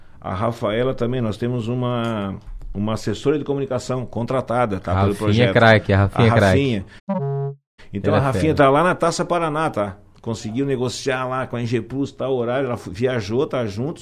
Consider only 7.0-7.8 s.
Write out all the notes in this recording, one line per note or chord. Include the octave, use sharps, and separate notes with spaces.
G3
F#3
C#3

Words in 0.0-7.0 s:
A Rafaela também, nós temos uma uma assessora de comunicação contratada, tá? A pelo Rafinha projeto. é craque, a Rafinha é craque. Rafinha.